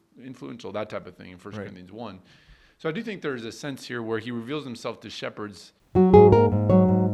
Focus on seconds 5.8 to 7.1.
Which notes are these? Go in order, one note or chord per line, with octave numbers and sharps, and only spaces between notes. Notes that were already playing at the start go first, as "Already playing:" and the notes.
F#3 F#4
G#2 G#4
A#3 A#4
G#2
F#3 C#5
G#2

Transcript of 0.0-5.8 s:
influential. That type of thing in First Right. Corinthians one. So I do think there's a sense here where he reveals himself to shepherds.